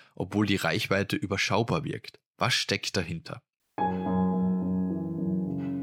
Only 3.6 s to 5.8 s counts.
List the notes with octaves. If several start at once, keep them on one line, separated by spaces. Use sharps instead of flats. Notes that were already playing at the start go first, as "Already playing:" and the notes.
F#2 G#5
F#2
F#2
F#2
E3
F#2
C#3